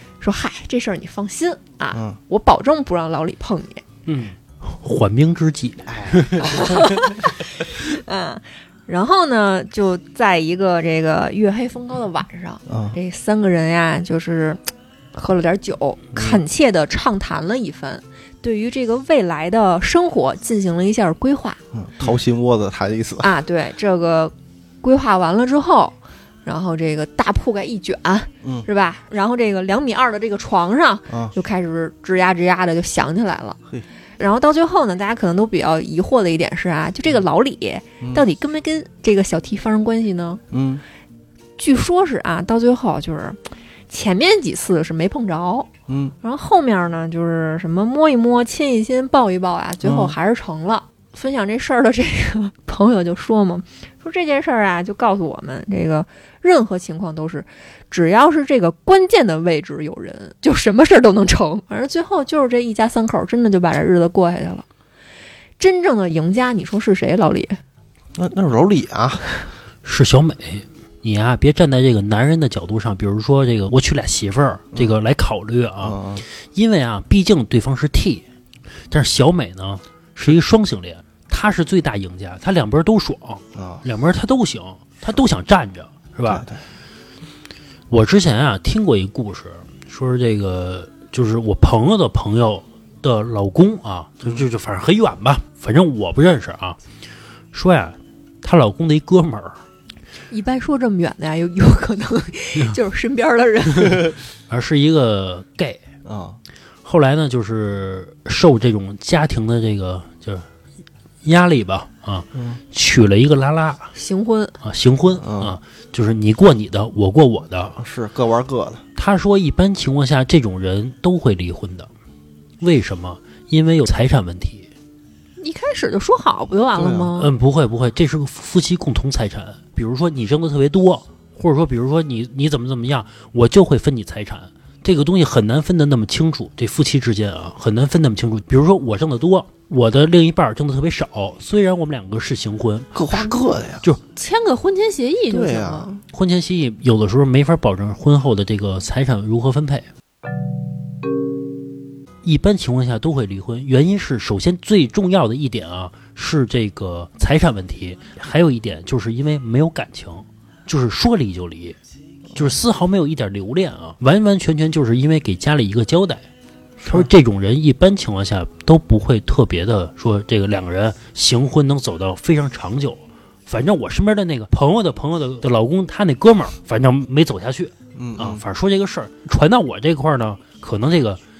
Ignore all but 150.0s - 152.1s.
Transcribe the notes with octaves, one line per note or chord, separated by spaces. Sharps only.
B2 D3 F#3
C#4 G4 A#4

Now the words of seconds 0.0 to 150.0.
说，嗨，这事儿你放心啊，嗯我保证不让老李碰你。嗯，缓兵之计。哎嗯，然后呢，就在一个这个月黑风高的晚上，啊这三个人呀，就是嘖喝了点酒，恳切的畅谈了一番，对于这个未来的生活进行了一下规划。嗯，掏心窝子谈一次。啊，对这个规划完了之后，然后这个大铺盖一卷，嗯是吧？然后这个两米二的这个床上啊，就开始吱呀吱呀的就响起来了嘿。然后到最后呢，大家可能都比较疑惑的一点是啊，就这个老李 嗯到底跟没跟这个小 T 发生关系呢？嗯据说是啊，到最后就是前面几次是没碰着，嗯然后后面呢就是什么摸一摸、亲一亲、抱一抱啊，最后嗯还是成了。分享这事儿的这个朋友就说嘛，说这件事儿啊，就告诉我们，这个任何情况都是，只要是这个关键的位置有人，就什么事儿都能成。反正最后就是这一家三口真的就把这日子过下去了。真正的赢家，你说是谁？老李？那那是老李啊，是小美。你啊，别站在这个男人的角度上，比如说这个我娶俩媳妇儿，这个来考虑啊，啊 因为啊，毕竟对方是 T，但是小美呢是一个双性恋，她是最大赢家，她两边都爽，啊，两边她都行，她都想站着，是吧？我之前啊听过一故事，说是这个就是我朋友的朋友的老公啊，就就就反正很远吧，反正我不认识啊。说呀，她老公的一哥们儿，一般说这么远的呀，有有可能就是身边的人。而是一个 gay，啊，后来呢，就是受这种家庭的这个就是压力吧，啊，嗯娶了一个拉拉行婚，啊，行婚嗯啊，就是你过你的，我过我的。是各玩各的，他说，一般情况下，这种人都会离婚的。为什么？因为有财产问题。一开始就说好不就完了吗？嗯，不会不会，这是个夫妻共同财产。比如说你挣的特别多，或者说比如说你你怎么怎么样，我就会分你财产。这个东西很难分得那么清楚，这夫妻之间啊很难分那么清楚。比如说我挣得多，我的另一半挣的特别少，虽然我们两个是行婚，各花各的呀。就 签个婚前协议就对呀行了。婚前协议有的时候没法保证婚后的这个财产如何分配，